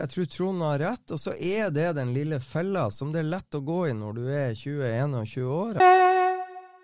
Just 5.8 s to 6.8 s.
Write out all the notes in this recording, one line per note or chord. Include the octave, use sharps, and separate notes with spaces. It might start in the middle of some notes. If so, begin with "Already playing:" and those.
Already playing: F#4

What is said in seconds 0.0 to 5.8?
Jeg tror Trond har rett, og så er det den lille fella som det er lett å gå i når du er 20-21 år.